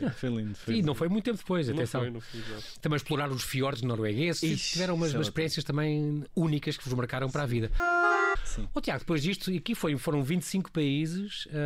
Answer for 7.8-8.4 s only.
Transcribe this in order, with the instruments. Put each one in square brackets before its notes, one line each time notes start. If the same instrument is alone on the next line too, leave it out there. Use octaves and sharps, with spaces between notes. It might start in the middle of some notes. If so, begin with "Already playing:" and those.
Already playing: [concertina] F4
G#4
G4